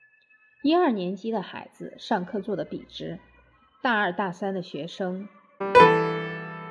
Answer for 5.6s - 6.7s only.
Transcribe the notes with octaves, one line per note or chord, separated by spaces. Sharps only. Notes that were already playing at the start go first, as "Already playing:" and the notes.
Already playing: G3
B4
E3 A4